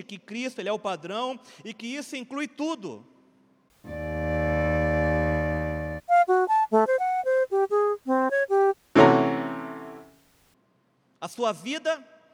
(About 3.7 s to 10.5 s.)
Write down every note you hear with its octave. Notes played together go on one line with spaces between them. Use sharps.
D#2 D5
F5
F#4
A5
A3
C5
F#5
C5
G4
G#4
C4
C#5
G4
C3 E3 A3 C#4 F#4 A#5